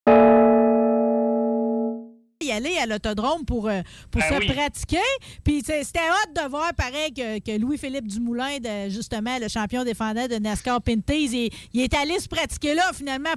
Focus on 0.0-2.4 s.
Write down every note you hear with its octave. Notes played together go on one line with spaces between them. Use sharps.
A#3 A4 D5 E5 G#5